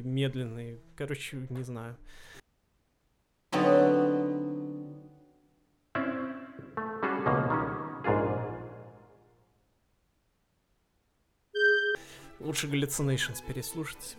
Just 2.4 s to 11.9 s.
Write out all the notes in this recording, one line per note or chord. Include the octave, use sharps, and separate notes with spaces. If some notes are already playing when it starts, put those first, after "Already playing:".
D3 F#3 B3 C4 D#4
C4 C#4 E4 D5 E5
A3
G3 C#4 F#4 G#4 A4
C#2 B2 F3 A#3
D#3 G3 C#4
A#1 G#2 D4 F4 G#4
G#4 G6